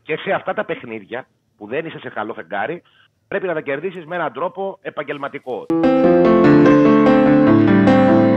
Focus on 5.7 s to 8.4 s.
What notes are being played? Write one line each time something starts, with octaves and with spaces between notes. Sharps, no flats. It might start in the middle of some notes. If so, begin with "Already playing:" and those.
Already playing: E3
C4
F3
A3
D3
D3 C5
A3
C4
D3
A2
G3
C4
A2